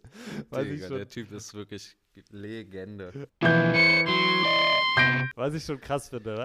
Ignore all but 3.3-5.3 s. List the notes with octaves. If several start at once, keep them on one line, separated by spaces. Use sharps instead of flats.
B2 E3 F3 G6
B4 C5 C#7
F#3 C6
D5 D#5
C3 B3 G6 A#6 D7